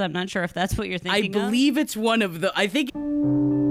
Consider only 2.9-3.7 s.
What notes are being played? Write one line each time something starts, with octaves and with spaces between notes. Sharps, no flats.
D4
C3
D4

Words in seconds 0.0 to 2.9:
I'm not sure if that's what you're thinking. I believe it's one of the I think